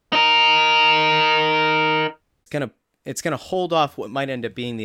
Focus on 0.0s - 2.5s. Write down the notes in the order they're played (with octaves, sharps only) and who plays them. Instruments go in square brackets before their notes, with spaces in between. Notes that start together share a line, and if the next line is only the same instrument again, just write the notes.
[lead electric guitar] D#4 A#4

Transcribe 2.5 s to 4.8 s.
going to it's going to hold off what might end up being the